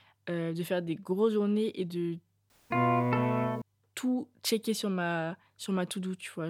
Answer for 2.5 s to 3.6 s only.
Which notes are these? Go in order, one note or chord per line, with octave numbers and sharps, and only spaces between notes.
B2 F4
A3 A4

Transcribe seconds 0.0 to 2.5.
euh, de faire des grosses journées et de